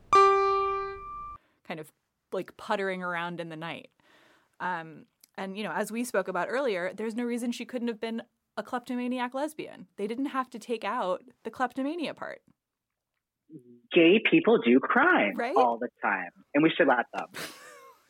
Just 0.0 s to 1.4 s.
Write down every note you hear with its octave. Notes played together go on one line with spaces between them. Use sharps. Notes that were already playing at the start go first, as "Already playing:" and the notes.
G4 D6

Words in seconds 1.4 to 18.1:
kind of like puttering around in the night. Um, and you know as we spoke about earlier there's no reason she couldn't have been a kleptomaniac lesbian. They didn't have to take out the kleptomania part. Gay people do crime right? all the time and we should let them.